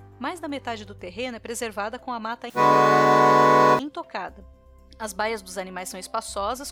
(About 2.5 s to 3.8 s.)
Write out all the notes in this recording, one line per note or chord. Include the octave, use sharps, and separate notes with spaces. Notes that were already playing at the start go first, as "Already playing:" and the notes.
D3 G#3 B3 F#4 B4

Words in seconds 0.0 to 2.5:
Mais da metade do terreno é preservada com a mata